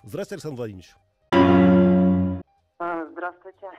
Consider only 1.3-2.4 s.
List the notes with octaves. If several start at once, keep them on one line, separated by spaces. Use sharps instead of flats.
F#2 C#4 F4 F5 B5